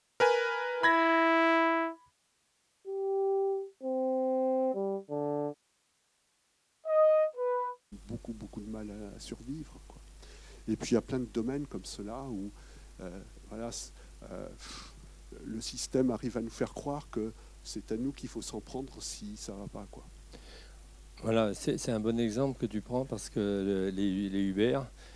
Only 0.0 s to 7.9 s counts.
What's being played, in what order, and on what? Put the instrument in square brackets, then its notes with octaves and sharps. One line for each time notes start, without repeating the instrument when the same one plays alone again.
[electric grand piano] A#4 B4 G#5
[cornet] E4 [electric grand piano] B5 G#6 A#6
[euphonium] G4
C4
G3
D3
[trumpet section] D#5
B4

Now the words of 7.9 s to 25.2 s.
beaucoup, beaucoup de mal à, survivre. Et puis il y a plein de domaines comme cela où euh, voilà, euh, le système arrive à nous faire croire que c'est à nous qu'il faut s'en prendre si ça ne va pas. Quoi. Voilà, c'est un bon exemple que tu prends parce que les, Uber